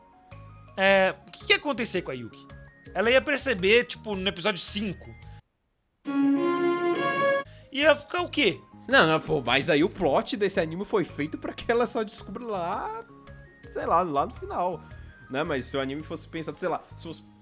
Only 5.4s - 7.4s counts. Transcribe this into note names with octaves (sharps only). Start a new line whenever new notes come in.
C#4
F4
C#5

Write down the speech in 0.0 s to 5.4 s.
É, o que ia acontecer com a Yuki? Ela ia perceber, tipo, no episódio 5.